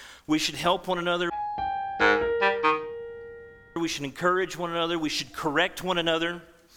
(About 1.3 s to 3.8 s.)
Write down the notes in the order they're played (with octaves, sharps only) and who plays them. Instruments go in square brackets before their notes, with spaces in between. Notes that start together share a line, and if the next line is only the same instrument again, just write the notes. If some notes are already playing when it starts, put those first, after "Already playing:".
Already playing: [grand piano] G#5
G5
[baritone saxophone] G#2 [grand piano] A#4
[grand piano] A#4
[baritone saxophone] G3
D#3